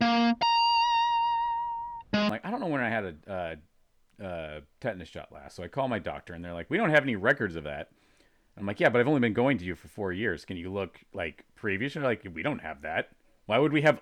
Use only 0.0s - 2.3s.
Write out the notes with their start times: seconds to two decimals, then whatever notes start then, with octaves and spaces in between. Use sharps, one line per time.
0.01 A#3
0.42 A#5
2.14 G#3